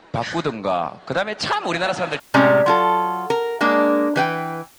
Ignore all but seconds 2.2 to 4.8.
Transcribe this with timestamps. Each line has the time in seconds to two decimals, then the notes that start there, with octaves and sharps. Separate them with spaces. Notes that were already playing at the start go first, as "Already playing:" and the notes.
2.34 A2 C3 G#3 C#4 D5 A#5
2.66 F#3 F4 A4
3.30 A#4
3.61 G#3 A#3 D4
4.16 E3 B4 G5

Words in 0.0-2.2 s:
바꾸든가. 그 다음에 참 우리나라 사람들